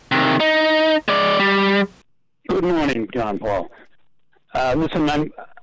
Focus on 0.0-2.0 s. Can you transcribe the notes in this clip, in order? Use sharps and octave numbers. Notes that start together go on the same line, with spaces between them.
C3 D#3
D#4
G#3 D5
G3